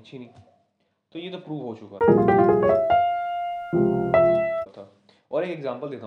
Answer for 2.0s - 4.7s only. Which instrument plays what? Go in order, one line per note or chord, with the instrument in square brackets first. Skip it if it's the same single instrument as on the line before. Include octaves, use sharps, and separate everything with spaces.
[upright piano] A#4
C2 A#2 F3 G#4
F4
G4
F4
G#4
C#5
E5
F5
C#2 C3 F3
E5